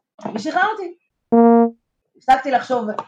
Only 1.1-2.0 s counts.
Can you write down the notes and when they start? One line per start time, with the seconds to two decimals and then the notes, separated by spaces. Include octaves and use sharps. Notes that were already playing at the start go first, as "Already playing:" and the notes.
1.33 A#3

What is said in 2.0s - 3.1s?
הפסקתי לחשוב